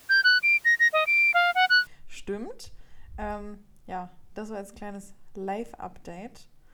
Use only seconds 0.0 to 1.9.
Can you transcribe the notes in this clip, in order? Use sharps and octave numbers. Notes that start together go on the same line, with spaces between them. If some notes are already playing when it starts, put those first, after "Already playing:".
G6
F#6
D7
A#6
A#6
D#5
D7
F5
F#5
F#6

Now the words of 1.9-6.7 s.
stimmt. Ähm, ja, das war jetzt ein kleines Live-Update.